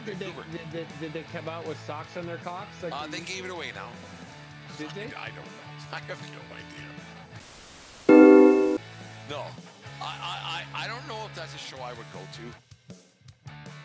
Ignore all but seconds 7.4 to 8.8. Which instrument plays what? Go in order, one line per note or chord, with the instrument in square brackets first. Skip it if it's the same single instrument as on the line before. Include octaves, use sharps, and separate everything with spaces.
[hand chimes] C4 D#4 G4 B4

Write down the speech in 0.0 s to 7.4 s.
Did they did, did, did they come out with socks on their cocks? Like Uh, they they gave it away now. Did they? I, I don't know. I have no idea.